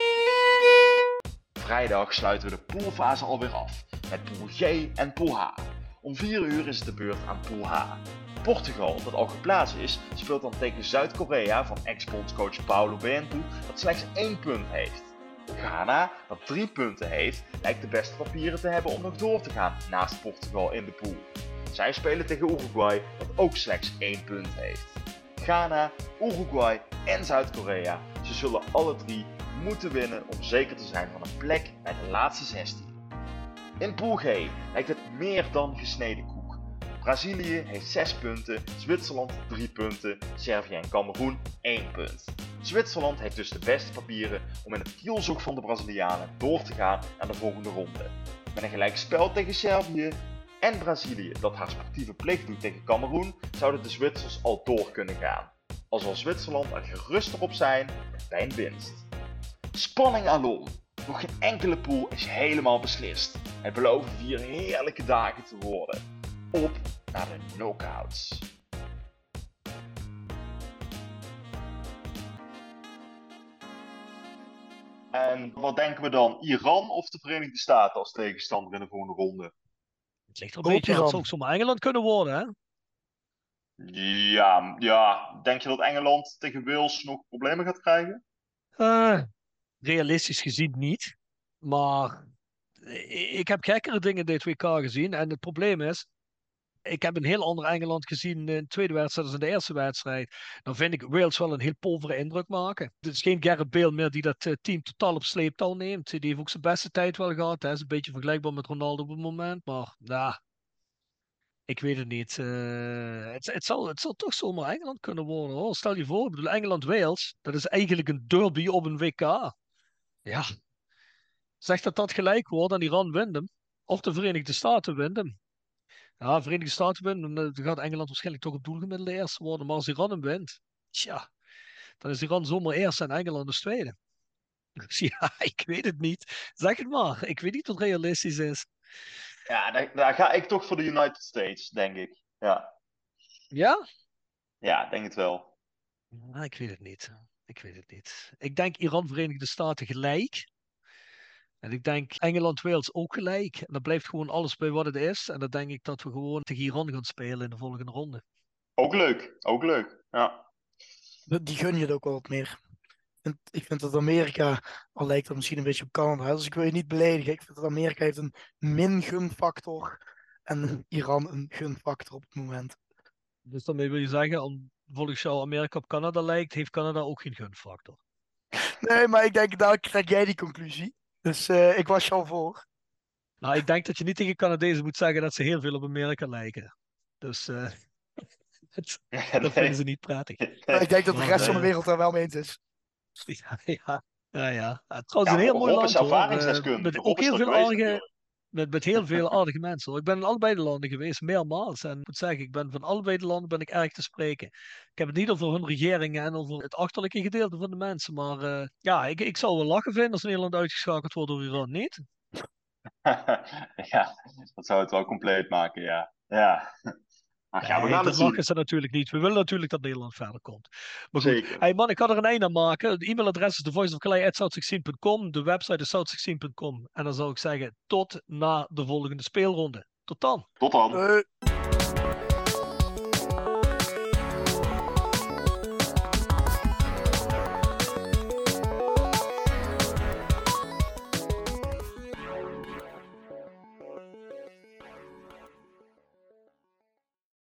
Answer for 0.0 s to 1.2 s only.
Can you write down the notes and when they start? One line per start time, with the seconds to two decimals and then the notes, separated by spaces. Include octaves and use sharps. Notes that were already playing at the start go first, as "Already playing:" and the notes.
Already playing: A#4
0.26 B4
0.61 B4